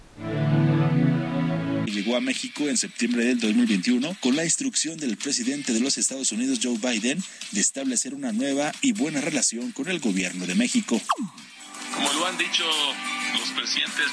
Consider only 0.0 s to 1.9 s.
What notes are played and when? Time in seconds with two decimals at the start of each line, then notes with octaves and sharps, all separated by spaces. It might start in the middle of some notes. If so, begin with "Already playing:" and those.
0.15 A2 D3 E3 D4
0.49 B3
0.81 E3 B3
0.86 C#3
1.14 C#4
1.47 A2 E3 C#4